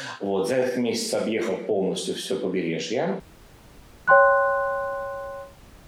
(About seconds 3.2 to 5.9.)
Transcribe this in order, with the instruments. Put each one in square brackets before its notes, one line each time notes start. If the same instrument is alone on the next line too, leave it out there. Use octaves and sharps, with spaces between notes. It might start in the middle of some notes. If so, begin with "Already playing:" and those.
[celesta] C#5 G5 C6 F#6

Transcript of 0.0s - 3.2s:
Вот. За этот месяц объехал полностью все побережье.